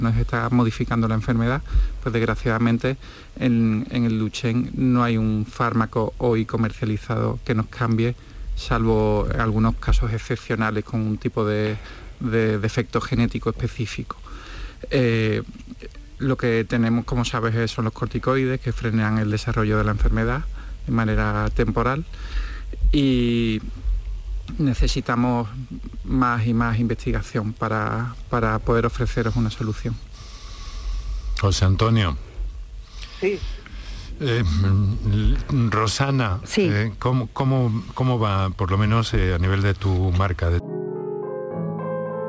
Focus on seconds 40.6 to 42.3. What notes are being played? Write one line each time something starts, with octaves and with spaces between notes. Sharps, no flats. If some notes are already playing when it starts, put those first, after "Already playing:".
Already playing: C#3 E3 G#3 D#4
F#4
A4
G#4
C5
A2 E3 G#3 C#5
C5
C5
A4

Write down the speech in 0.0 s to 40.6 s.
nos está modificando la enfermedad, pues desgraciadamente en, en el Duchenne no hay un fármaco hoy comercializado que nos cambie, salvo en algunos casos excepcionales con un tipo de, de defecto genético específico. Eh, lo que tenemos, como sabes, es- son los corticoides que frenan el desarrollo de la enfermedad de manera temporal y necesitamos más y más investigación para, para poder ofreceros una solución. José Antonio. Sí, Eh, mm, Rosana, Sí. eh, ¿cómo, cómo, cómo va, por lo menos eh, a nivel de tu marca, de